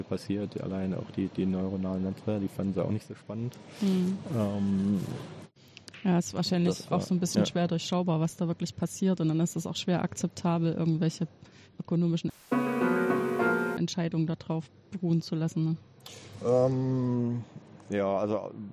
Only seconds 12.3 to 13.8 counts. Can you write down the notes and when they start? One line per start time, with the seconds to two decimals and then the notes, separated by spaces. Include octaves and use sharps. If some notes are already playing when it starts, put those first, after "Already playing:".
12.51 C#3 B3
12.66 A#3
12.81 F3 F#3 B3
12.96 A#3
13.10 C#3 G#3
13.39 F3 A#3 F4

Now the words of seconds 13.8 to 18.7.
Entscheidungen darauf beruhen zu lassen. Ne? Ähm, ja, also